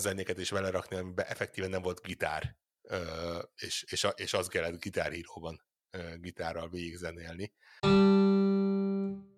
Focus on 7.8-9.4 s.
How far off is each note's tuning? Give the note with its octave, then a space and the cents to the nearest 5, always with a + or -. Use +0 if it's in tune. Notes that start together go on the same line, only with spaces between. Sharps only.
G3 +0 A5 +0